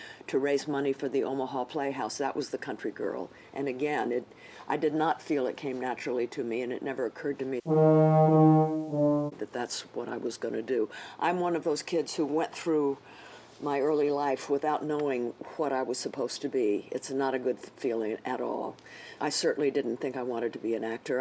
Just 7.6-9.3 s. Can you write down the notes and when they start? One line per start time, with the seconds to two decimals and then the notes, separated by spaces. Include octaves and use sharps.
7.68 D#3
8.28 D#3
8.90 D3